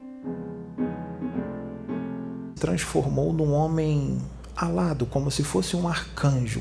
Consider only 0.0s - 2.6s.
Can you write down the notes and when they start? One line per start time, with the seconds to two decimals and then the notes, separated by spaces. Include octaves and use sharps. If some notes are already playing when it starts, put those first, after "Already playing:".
Already playing: C4 D4
0.22 E2 C#3 F3 G#3 B3
0.78 E2 C#3 F3 G#3 B3 C#4 D#4
1.21 C#4
1.33 C#2 C3 F3 A3 C4 D4
1.88 C#2 C3 F3 A3 C#4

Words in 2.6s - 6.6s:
transformou num homem alado, como se fosse um arcanjo,